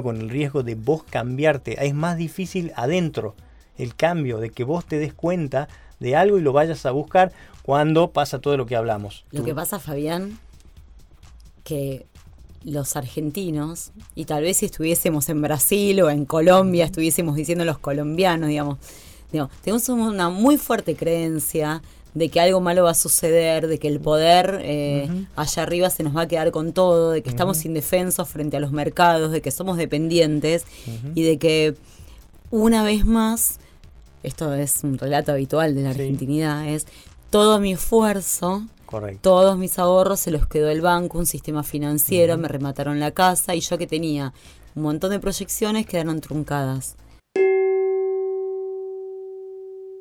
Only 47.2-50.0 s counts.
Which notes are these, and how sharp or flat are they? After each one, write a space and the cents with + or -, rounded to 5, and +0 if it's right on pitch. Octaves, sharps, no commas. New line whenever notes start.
G4 -45